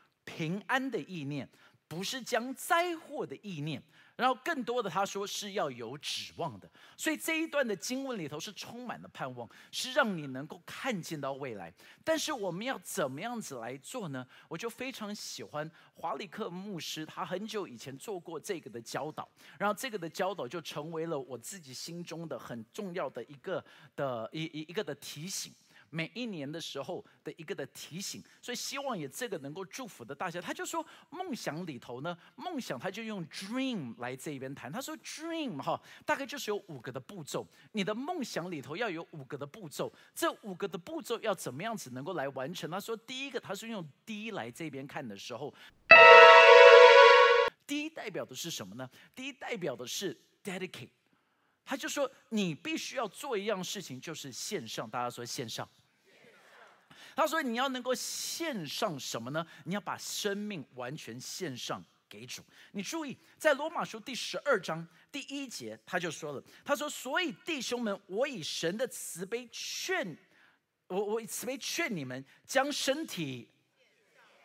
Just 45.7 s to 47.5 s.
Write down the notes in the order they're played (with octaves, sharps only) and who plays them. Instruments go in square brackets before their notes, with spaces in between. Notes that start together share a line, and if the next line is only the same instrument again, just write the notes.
[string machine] A#4 B4 C#5 [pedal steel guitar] E5 A#5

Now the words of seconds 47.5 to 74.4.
，D 代表的是什么呢？D 代表的是 dedicate。他就说你必须要做一样事情，就是线上。大家说线上。他说：“你要能够献上什么呢？你要把生命完全献上给主。你注意，在罗马书第十二章第一节，他就说了：他说，所以弟兄们，我以神的慈悲劝我，我以慈悲劝你们，将身体，